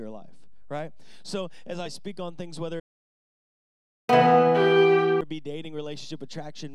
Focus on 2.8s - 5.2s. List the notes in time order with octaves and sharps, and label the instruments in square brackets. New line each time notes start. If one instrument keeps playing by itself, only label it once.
[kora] E3 B3
[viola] G4